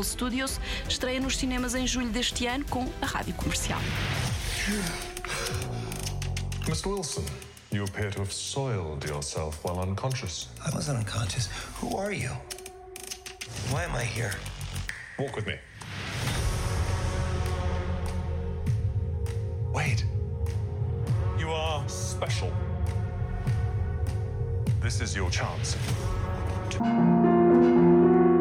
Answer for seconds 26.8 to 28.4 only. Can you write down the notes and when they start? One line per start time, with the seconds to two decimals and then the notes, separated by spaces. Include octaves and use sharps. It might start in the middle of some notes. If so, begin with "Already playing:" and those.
Already playing: C#2 A#3
26.98 F2
27.24 F4
27.50 B3
27.76 F2
28.02 F#4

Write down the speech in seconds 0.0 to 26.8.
Studios, estreia nos cinemas em julho deste ano com a rádio comercial. Mr. Wilson, You appear to have soiled yourself while unconscious. I wasn't unconscious. Who are you? Why am I here? Walk with me. Wait. You are special. This is your chance to